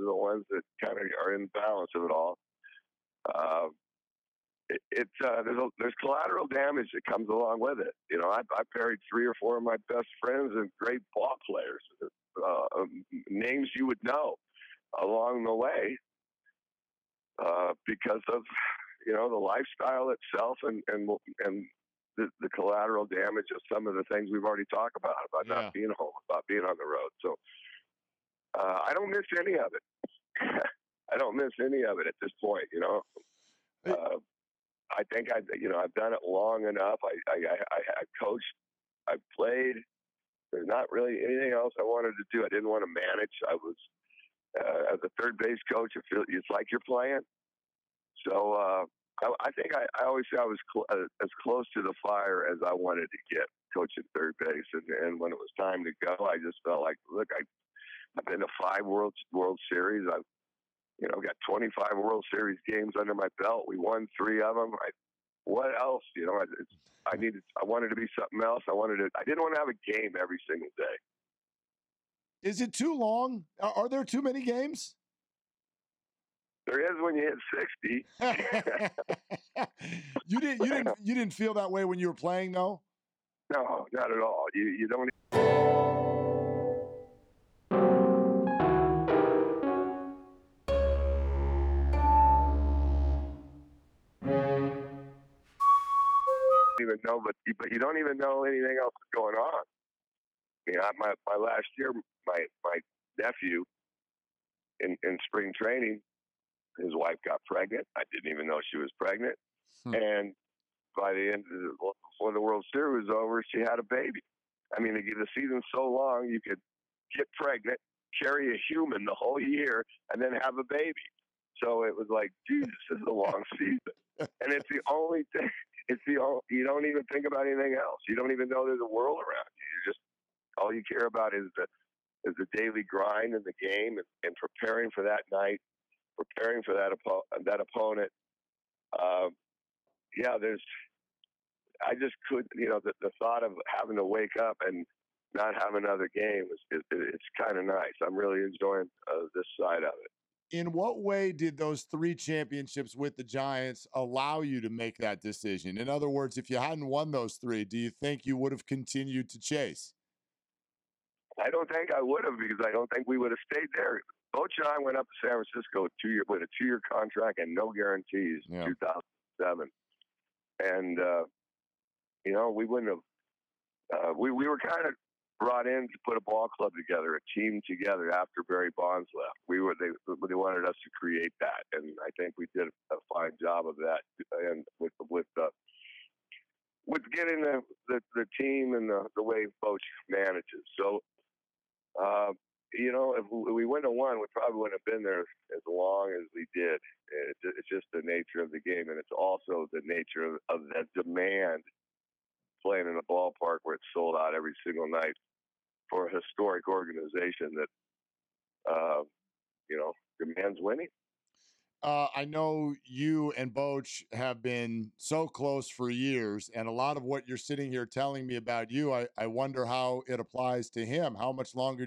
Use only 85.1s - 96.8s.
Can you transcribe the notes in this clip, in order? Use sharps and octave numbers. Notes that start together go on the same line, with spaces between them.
E2 G2 C3 B3 A4
F#3 G3 A#3 C4 G4 C5
G#5
C#2 D#3 E4 F#4
D#4 E4 G4 G#4 A#4 B4
C#4 F#4
C#2 C#5
D4
C#3
C#6
C5
D#6